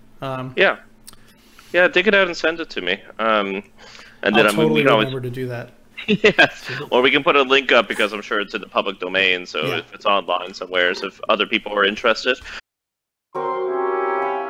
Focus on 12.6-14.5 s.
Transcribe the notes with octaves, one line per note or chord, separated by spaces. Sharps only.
F#3 C4 A#4 C6
C#4 E4 G4
F5 B5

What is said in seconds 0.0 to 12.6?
Um, Yeah. Yeah, dig it out and send it to me. Um, and then I'll I'm totally can always, remember to do that. yes. Or we can put a link up because I'm sure it's in the public domain. So Yeah. if it's online somewhere, so if other people are interested.